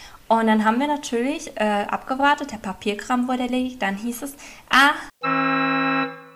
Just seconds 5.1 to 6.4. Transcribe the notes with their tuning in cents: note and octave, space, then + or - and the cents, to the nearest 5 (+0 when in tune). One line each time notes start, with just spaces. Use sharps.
E3 -25 C4 +45 E6 -5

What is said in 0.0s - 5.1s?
Und dann haben wir natürlich äh, abgewartet, der Papierkram wurde erledigt, dann hieß es, ah,